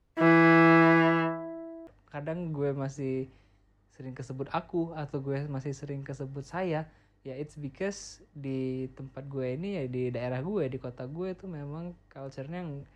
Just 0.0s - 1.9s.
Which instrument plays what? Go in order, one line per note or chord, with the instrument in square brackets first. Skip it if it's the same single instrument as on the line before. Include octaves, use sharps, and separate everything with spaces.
[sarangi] E3